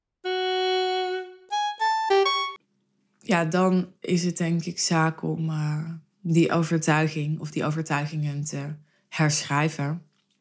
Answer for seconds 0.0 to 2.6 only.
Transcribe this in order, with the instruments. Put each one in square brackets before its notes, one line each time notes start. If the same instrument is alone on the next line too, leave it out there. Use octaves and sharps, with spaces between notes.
[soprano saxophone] F#4
G#5
A5
G4
C#6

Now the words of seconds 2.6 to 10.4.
Ja, dan is het denk ik zaak om uh, die overtuiging of die overtuigingen te herschrijven